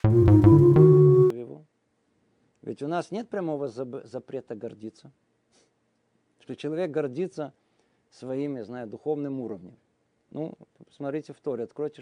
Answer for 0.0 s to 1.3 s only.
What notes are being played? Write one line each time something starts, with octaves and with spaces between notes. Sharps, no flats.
A2
A#2 F4
G2
G#2 D#4
G#2 E4
D3
C#3 F4
D#3 F#4
D3
C#3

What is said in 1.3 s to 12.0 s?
его. Ведь у нас нет прямого запрета гордиться. Что человек гордится своим, я знаю, духовным уровнем. Ну, посмотрите в Торе, откройте